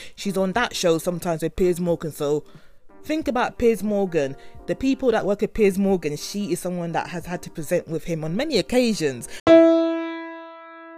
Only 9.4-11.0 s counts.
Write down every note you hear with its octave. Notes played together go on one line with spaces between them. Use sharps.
E4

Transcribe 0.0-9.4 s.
She's on that show sometimes with Piers Morgan. So think about Piers Morgan. The people that work at Piers Morgan, she is someone that has had to present with him on many occasions.